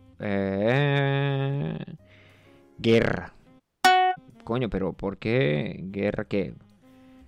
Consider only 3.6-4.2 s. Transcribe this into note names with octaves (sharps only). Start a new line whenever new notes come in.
F#4